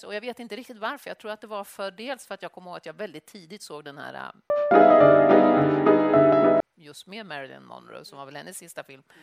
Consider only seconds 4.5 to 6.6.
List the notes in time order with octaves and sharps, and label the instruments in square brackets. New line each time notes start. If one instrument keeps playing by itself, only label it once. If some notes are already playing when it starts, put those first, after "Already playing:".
Already playing: [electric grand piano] D5
[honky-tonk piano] G3 B3 D#4 G#4 [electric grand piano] F5
[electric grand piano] E5
D#5
[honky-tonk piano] D3 [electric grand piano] D5
[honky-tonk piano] G3 B3 D#4 G#4
D3
G3 B3 D#4 G#4
[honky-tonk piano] D3 [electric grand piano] E5
[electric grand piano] E5
[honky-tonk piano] G3 B3 D#4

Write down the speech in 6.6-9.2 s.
just med Marilyn Monroe, som var väl hennes sista film.